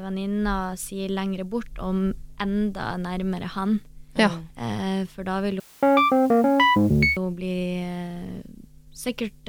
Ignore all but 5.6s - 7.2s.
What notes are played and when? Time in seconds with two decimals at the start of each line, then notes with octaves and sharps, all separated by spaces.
5.83 C#4
5.97 D6
6.12 C4
6.30 A#3
6.44 C#4
6.60 B5
6.76 G#2
6.90 D2
7.03 C#7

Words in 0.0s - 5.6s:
venninna si lengre bort om enda nærmere han. Ja. Eh, for da vil